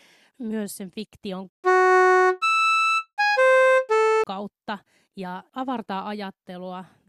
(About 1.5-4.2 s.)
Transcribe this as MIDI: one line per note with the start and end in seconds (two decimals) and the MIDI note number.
1.65 2.29 66
2.42 2.98 88
3.19 3.35 80
3.38 3.78 72
3.90 4.22 69